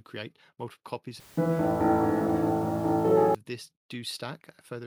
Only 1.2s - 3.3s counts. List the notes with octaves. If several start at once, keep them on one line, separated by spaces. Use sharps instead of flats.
E3 B4
A1
A1
G#2
A1
A1
A1
A1
F#3 A4
G#4